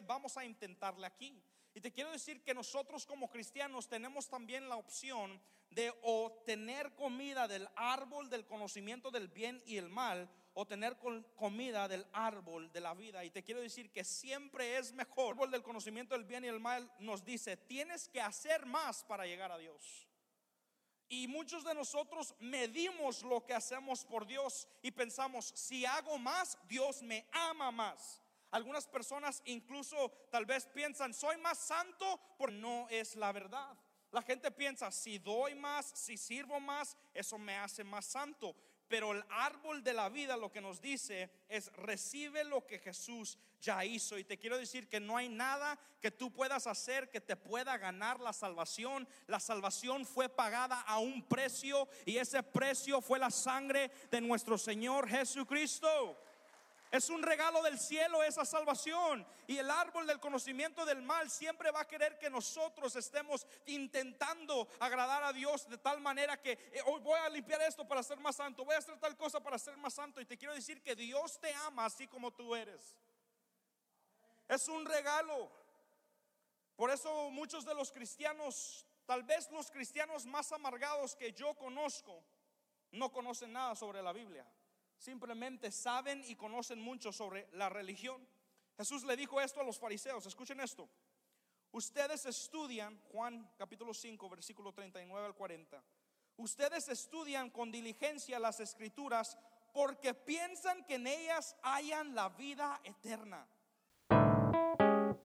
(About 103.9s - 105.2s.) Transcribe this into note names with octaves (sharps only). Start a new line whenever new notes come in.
C2 A2 D3 D#4 B4 E5
E4
G#3 C#4 G4 D#5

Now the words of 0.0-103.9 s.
Vamos a intentarle aquí. Y te quiero decir que nosotros como cristianos tenemos también la opción de o tener comida del árbol del conocimiento del bien y el mal o tener comida del árbol de la vida. Y te quiero decir que siempre es mejor. El árbol del conocimiento del bien y el mal nos dice, tienes que hacer más para llegar a Dios. Y muchos de nosotros medimos lo que hacemos por Dios y pensamos, si hago más, Dios me ama más. Algunas personas incluso tal vez piensan, soy más santo, porque no es la verdad. La gente piensa, si doy más, si sirvo más, eso me hace más santo. Pero el árbol de la vida lo que nos dice es recibe lo que Jesús ya hizo. Y te quiero decir que no hay nada que tú puedas hacer que te pueda ganar la salvación. La salvación fue pagada a un precio y ese precio fue la sangre de nuestro Señor Jesucristo. Es un regalo del cielo esa salvación. Y el árbol del conocimiento del mal siempre va a querer que nosotros estemos intentando agradar a Dios de tal manera que eh, hoy voy a limpiar esto para ser más santo, voy a hacer tal cosa para ser más santo. Y te quiero decir que Dios te ama así como tú eres. Es un regalo. Por eso muchos de los cristianos, tal vez los cristianos más amargados que yo conozco, no conocen nada sobre la Biblia simplemente saben y conocen mucho sobre la religión. Jesús le dijo esto a los fariseos, escuchen esto. Ustedes estudian, Juan capítulo 5, versículo 39 al 40. Ustedes estudian con diligencia las escrituras porque piensan que en ellas hayan la vida eterna.